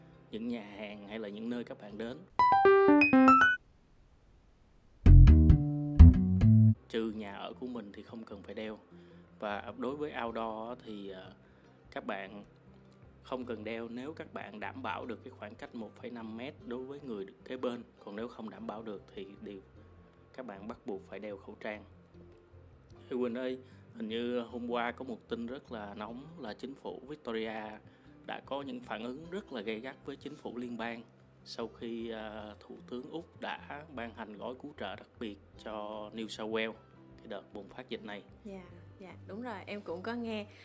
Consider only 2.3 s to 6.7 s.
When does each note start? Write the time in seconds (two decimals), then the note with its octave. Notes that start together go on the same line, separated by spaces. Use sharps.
2.39 B5
2.52 G5
2.65 G4
2.88 D4
3.01 D#7
3.13 C4
3.28 E6
3.41 F#6
5.06 F1
5.27 D#2
5.49 D3
5.99 E2
6.13 F#2
6.41 A2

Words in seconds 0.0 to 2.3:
những nhà hàng hay là những nơi các bạn đến.